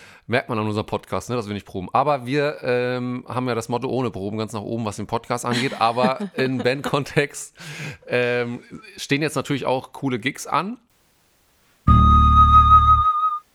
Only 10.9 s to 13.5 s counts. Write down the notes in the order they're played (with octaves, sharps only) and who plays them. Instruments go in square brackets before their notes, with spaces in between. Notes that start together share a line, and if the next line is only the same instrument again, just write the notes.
[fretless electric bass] D1 [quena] D#6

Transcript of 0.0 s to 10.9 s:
merkt man an unserem Podcast, ne, dass wir nicht proben. Aber wir ähm, haben ja das Motto ohne Proben ganz nach oben, was den Podcast angeht. Aber in Bandkontext ähm, stehen jetzt natürlich auch coole Gigs an.